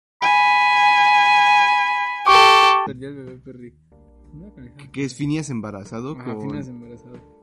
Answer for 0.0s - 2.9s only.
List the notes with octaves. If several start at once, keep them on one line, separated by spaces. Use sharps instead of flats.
G#5 B5
G4 A4 C#6 D6